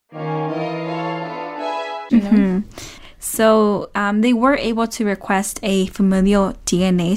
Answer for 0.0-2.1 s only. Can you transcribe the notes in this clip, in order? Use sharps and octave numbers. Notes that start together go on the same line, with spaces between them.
D#3 A#3 C#4 F4
E3 F4 A#4 D#5
F4 A4 C#5 F5
B3 D4 F4 A4
G#4 B4 E5 G#5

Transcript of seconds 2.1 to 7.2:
you know? So um, they were able to request a familial DNA